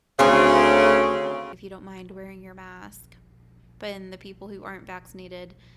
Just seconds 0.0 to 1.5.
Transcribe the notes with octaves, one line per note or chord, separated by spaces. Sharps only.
D2 C#3 C4 G#5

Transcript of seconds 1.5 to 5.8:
if you don't mind wearing your mask. But in the people who aren't vaccinated